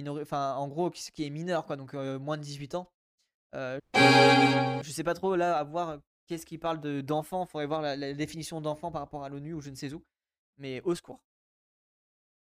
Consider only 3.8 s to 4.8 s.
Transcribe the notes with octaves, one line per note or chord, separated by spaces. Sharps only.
C3 C#4 G#4 A#4 G5